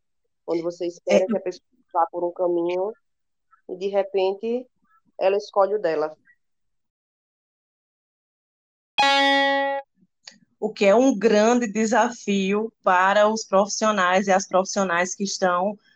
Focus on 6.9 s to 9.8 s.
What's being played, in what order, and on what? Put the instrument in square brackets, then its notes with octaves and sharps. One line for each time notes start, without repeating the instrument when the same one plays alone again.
[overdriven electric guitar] C#5 G#5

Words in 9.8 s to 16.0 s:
O que é um grande desafio para os profissionais e as profissionais que estão